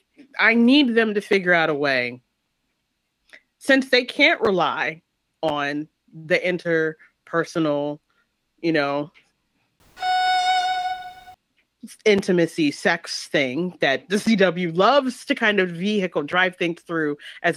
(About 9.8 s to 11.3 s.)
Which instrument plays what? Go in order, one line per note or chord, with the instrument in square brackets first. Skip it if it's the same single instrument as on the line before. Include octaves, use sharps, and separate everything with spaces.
[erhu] F#5